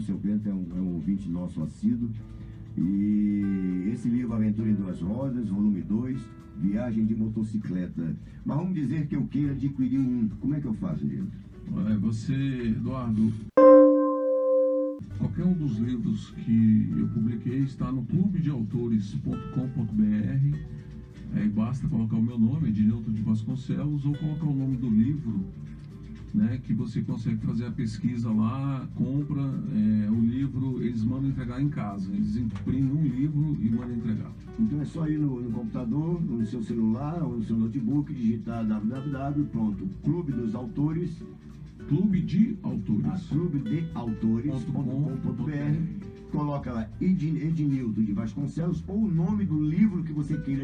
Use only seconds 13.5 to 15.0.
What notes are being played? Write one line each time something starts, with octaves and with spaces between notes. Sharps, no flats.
D4 C5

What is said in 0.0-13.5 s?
Seu Bento é um, é um ouvinte nosso assíduo. E esse livro, Aventura em Duas Rodas, volume 2 viagem de motocicleta. Mas vamos dizer que eu queira adquirir um. Como é que eu faço, Diego? É, você, Eduardo,